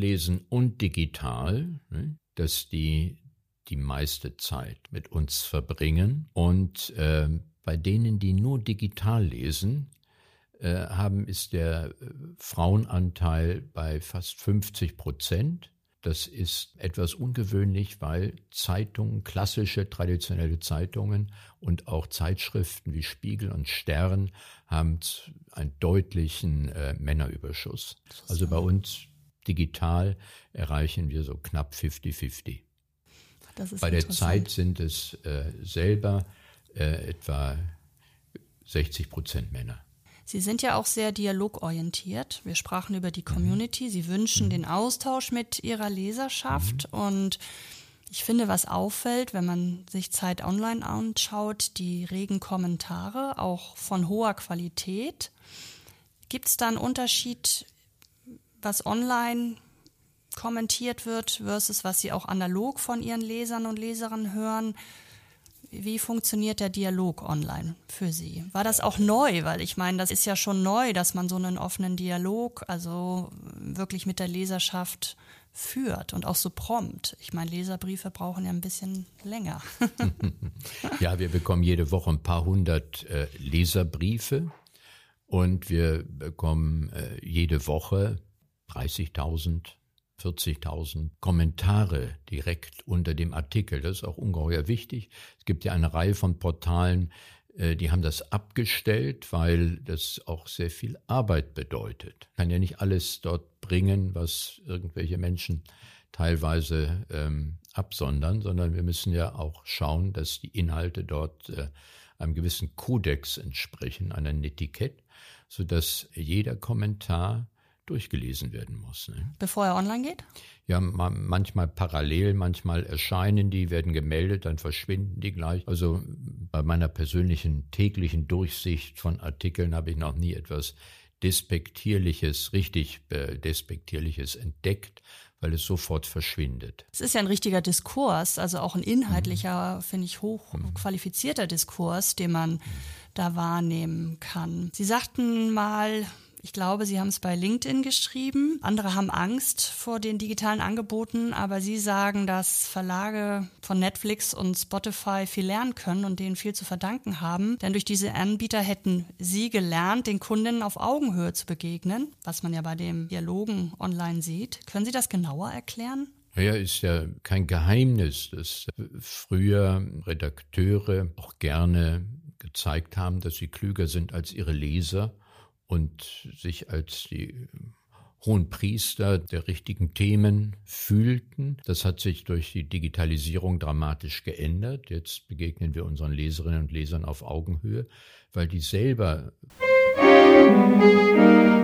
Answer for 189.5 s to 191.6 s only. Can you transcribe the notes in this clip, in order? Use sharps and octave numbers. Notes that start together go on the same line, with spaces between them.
C5
C#4 D#4 F4 G4 C#5
G3 G#3 B3
G#4
G3 A#3 D#4 A#4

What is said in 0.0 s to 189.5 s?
lesen und digital, ne, dass die die meiste Zeit mit uns verbringen und äh, bei denen, die nur digital lesen, äh, haben, ist der äh, Frauenanteil bei fast 50 Prozent das ist etwas ungewöhnlich, weil Zeitungen, klassische, traditionelle Zeitungen und auch Zeitschriften wie Spiegel und Stern haben einen deutlichen äh, Männerüberschuss. Also bei uns digital erreichen wir so knapp 50-50. Bei der Zeit sind es äh, selber äh, etwa 60 Prozent Männer. Sie sind ja auch sehr dialogorientiert. Wir sprachen über die Community. Sie wünschen den Austausch mit Ihrer Leserschaft mhm. und ich finde, was auffällt, wenn man sich Zeit online anschaut, die regen Kommentare, auch von hoher Qualität. Gibt es da einen Unterschied, was online kommentiert wird versus was Sie auch analog von Ihren Lesern und Leserinnen hören? Wie funktioniert der Dialog online für Sie? War das auch neu? Weil ich meine, das ist ja schon neu, dass man so einen offenen Dialog, also wirklich mit der Leserschaft führt und auch so prompt. Ich meine, Leserbriefe brauchen ja ein bisschen länger. ja, wir bekommen jede Woche ein paar hundert äh, Leserbriefe und wir bekommen äh, jede Woche 30.000 40.000 Kommentare direkt unter dem Artikel. Das ist auch ungeheuer wichtig. Es gibt ja eine Reihe von Portalen, äh, die haben das abgestellt, weil das auch sehr viel Arbeit bedeutet. Kann ja nicht alles dort bringen, was irgendwelche Menschen teilweise ähm, absondern, sondern wir müssen ja auch schauen, dass die Inhalte dort äh, einem gewissen Kodex entsprechen, einem Etikett, so dass jeder Kommentar durchgelesen werden muss. Ne? Bevor er online geht? Ja, manchmal parallel, manchmal erscheinen die, werden gemeldet, dann verschwinden die gleich. Also bei meiner persönlichen täglichen Durchsicht von Artikeln habe ich noch nie etwas Despektierliches, richtig äh, Despektierliches entdeckt, weil es sofort verschwindet. Es ist ja ein richtiger Diskurs, also auch ein inhaltlicher, mhm. finde ich, hochqualifizierter Diskurs, den man mhm. da wahrnehmen kann. Sie sagten mal, ich glaube, Sie haben es bei LinkedIn geschrieben. Andere haben Angst vor den digitalen Angeboten, aber Sie sagen, dass Verlage von Netflix und Spotify viel lernen können und denen viel zu verdanken haben. Denn durch diese Anbieter hätten Sie gelernt, den Kundinnen auf Augenhöhe zu begegnen, was man ja bei dem Dialogen online sieht. Können Sie das genauer erklären? Ja, ist ja kein Geheimnis, dass früher Redakteure auch gerne gezeigt haben, dass sie klüger sind als ihre Leser und sich als die hohen Priester der richtigen Themen fühlten. Das hat sich durch die Digitalisierung dramatisch geändert. Jetzt begegnen wir unseren Leserinnen und Lesern auf Augenhöhe, weil die selber